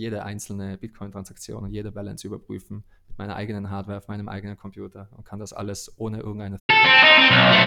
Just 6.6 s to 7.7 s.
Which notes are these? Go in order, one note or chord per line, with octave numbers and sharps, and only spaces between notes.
A4
C4
D#4
C4
B1
A3 C4